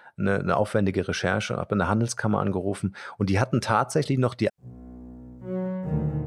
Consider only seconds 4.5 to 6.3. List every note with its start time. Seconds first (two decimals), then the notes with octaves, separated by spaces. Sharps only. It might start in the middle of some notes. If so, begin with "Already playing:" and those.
4.63 B1
5.44 F#3
5.84 D2 A#2 D#3